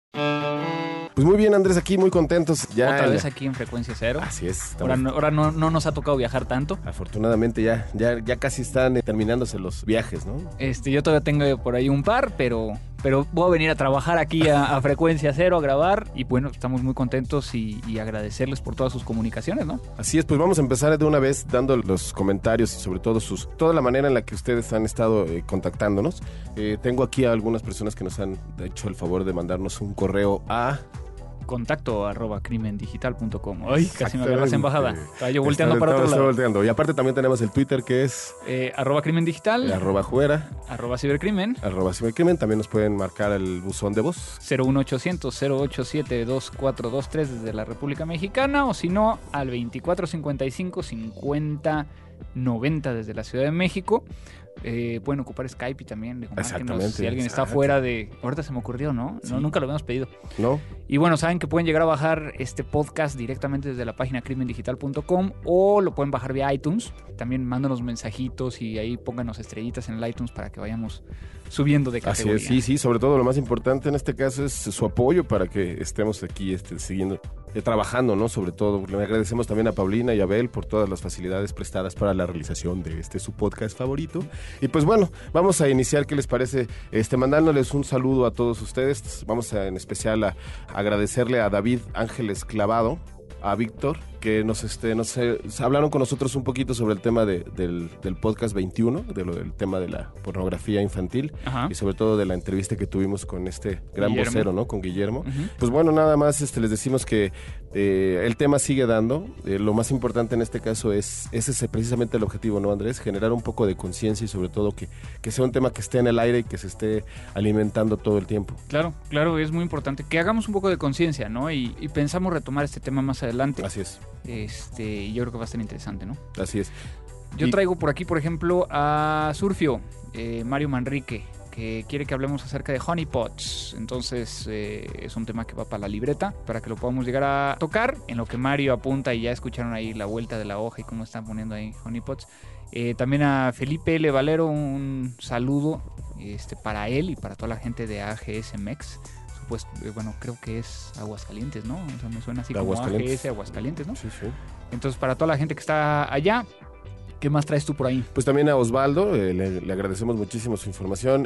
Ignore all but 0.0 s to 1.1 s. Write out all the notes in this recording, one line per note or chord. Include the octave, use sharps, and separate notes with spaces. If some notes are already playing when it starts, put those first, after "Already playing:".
D3
E3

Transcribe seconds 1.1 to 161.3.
Pues muy bien, Andrés, aquí muy contentos. Ya Otra vez aquí en Frecuencia Cero. Así es. Ahora, no, ahora no, no, nos ha tocado viajar tanto. Afortunadamente ya, ya, ya casi están terminándose los viajes, ¿no? Este, yo todavía tengo por ahí un par, pero pero voy a venir a trabajar aquí a, frecuencia cero, a grabar y bueno, estamos muy contentos y, agradecerles por todas sus comunicaciones, ¿no? Así es, pues vamos a empezar de una vez dando los comentarios y sobre todo sus toda la manera en la que ustedes han estado eh, contactándonos. Eh, tengo aquí a algunas personas que nos han hecho el favor de mandarnos un correo a contacto arroba crimendigital.com. Ay, casi me agarras embajada. Estaba yo volteando para otro lado. Volteando. Y aparte también tenemos el Twitter que es... Eh, arroba crimendigital. arroba juera. Arroba cibercrimen. Arroba cibercrimen. También nos pueden marcar el buzón de voz. 01800 087 2423 desde la República Mexicana o si no al 2455 50 90 desde la Ciudad de México. Eh, pueden ocupar Skype y también Exactamente. si alguien está fuera de... Ahorita se me ocurrió, ¿no? no nunca lo habíamos pedido. No. Y bueno, saben que pueden llegar a bajar este podcast directamente desde la página crimendigital.com o lo pueden bajar vía iTunes. También mándanos mensajitos y ahí pónganos estrellitas en el iTunes para que vayamos subiendo de categoría. Así es, sí, sí. Sobre todo lo más importante en este caso es su apoyo para que estemos aquí este, siguiendo eh, trabajando, ¿no? Sobre todo, le agradecemos también a Paulina y a Abel por todas las facilidades prestadas para la realización de este su podcast favorito. Y pues bueno, vamos a iniciar, ¿qué les parece? Este, mandándoles un saludo a todos ustedes. Vamos a, en especial a agradecerle a David Ángeles Clavado, a Víctor, que nos, este, nos hablaron con nosotros un poquito sobre el tema de, del, del, podcast 21, de lo, del tema de la pornografía infantil y sobre todo de la entrevista que tuvimos con este gran vocero, ¿no? Con Guillermo. Pues bueno, nada más este, les decimos que eh, el tema sigue dando. Eh, lo más importante en este caso es, ese es precisamente el objetivo, ¿no, Andrés? Generar un poco de conciencia y sobre todo que, que sea un tema que esté en el aire y que se esté alimentando todo el tiempo. Claro, claro, es muy importante que hagamos un poco de conciencia, ¿no? Y, y pensamos retomar este tema más adelante. Así es. Este, yo creo que va a ser interesante, ¿no? Así es. Yo traigo por aquí, por ejemplo, a Surfio, eh, Mario Manrique, que quiere que hablemos acerca de honeypots. Entonces eh, es un tema que va para la libreta, para que lo podamos llegar a tocar. En lo que Mario apunta y ya escucharon ahí la vuelta de la hoja y cómo están poniendo ahí honeypots. Eh, también a Felipe L. Valero, un saludo este, para él y para toda la gente de AGS MEX pues eh, bueno, creo que es Aguascalientes, ¿no? O sea, me suena así como AGS Aguascalientes, ¿no? Sí, sí. Entonces, para toda la gente que está allá, ¿Qué más traes tú por ahí? Pues también a Osvaldo, eh, le, agradecemos muchísimo su información.